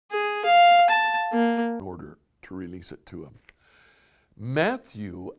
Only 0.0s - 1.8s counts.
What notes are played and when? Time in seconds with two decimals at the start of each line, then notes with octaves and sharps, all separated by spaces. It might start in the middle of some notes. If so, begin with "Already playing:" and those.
0.12 G#4
0.45 F5
0.90 A5
1.33 A#3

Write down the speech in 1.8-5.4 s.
order to release it to him. Matthew